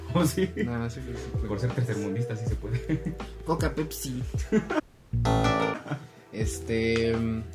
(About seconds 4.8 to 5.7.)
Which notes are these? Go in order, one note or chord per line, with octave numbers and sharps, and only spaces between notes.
A#1
A1 A3
D4 E5
D4 A#4